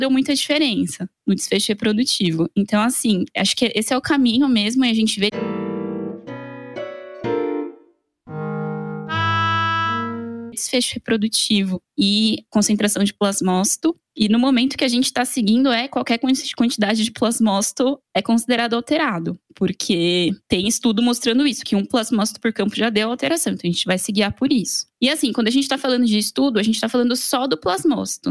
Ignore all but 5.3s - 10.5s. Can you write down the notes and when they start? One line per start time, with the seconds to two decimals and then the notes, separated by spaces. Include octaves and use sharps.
5.32 G#2 D#3 E3 G3 A3 A#3
6.27 B2 B3 C#4
6.76 F#4 C#5 D5 E5 F#5
7.24 C4 D4 F4 G4 A4 A#4
8.29 D#3 G#3
9.09 G#2 E4
9.86 A#3